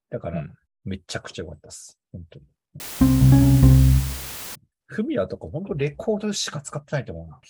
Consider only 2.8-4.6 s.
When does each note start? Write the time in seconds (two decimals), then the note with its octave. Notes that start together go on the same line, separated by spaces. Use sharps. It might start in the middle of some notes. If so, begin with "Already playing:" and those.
3.01 C2 C4
3.21 C2
3.32 C#4
3.42 C3
3.62 C2 C4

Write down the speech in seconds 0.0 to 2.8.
だから、うんめちゃくちゃ良かったです。本当に。